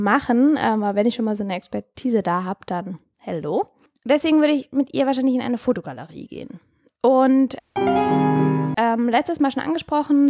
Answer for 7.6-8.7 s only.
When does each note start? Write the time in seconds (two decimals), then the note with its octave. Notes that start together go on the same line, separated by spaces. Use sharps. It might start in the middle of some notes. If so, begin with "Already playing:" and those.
7.76 C3 G4 G5
7.81 G3
7.87 F5
7.96 G#4 G#5
8.06 C3 D#3 G3
8.35 C3 D#3 G3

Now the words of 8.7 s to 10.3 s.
ähm, letztes Mal schon angesprochen,